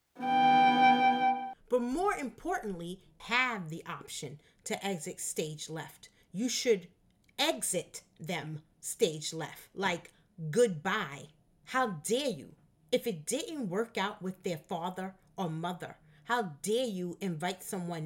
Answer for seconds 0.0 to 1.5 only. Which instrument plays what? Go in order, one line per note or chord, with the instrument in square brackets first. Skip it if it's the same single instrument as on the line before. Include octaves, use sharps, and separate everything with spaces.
[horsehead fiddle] B3 G5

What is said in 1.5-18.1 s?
But more importantly, have the option to exit stage left. You should exit them stage left, like goodbye. How dare you? If it didn't work out with their father or mother, how dare you invite someone